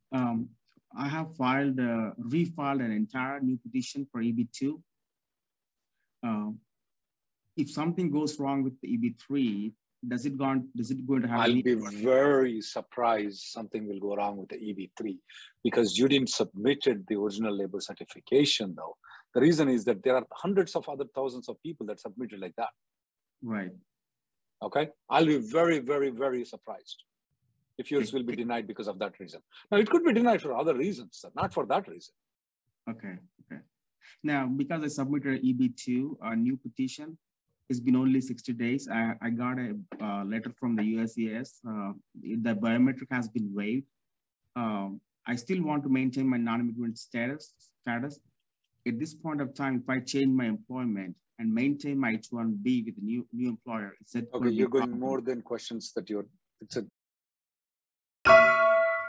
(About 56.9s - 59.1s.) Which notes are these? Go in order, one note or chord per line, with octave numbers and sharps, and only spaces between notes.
E5 C#6 F6 D#7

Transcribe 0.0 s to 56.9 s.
Um, I have filed, uh, refiled an entire new petition for EB2. Um, if something goes wrong with the EB3, does it going does it going to have? I'll be very surprised something will go wrong with the EB3 because you didn't submitted the original labor certification though. The reason is that there are hundreds of other thousands of people that submitted like that. Right. Okay. I'll be very, very, very surprised if yours will be denied because of that reason. Now, it could be denied for other reasons, not for that reason. Okay, okay. Now, because I submitted EB2, a new petition, it's been only 60 days. I, I got a uh, letter from the USCIS. Uh, the biometric has been waived. Um, I still want to maintain my non-immigrant status. status. At this point of time, if I change my employment, and maintain my H1B with the new new employer. That okay? You're going more than questions that you're. It's a.